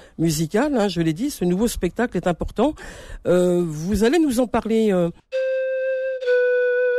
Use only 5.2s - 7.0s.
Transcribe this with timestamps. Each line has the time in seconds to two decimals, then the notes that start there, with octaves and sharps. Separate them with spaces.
5.32 C5
6.21 C5
6.25 B4